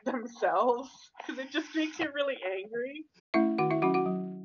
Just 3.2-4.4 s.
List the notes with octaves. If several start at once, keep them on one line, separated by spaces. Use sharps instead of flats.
A3 C#4 E4 E5
D#3 F#4 F#5
E4 E5
F#3 C#4 F#4 F#5
F#4 F#5
F#3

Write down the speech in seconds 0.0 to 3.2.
themselves because it just makes you really angry.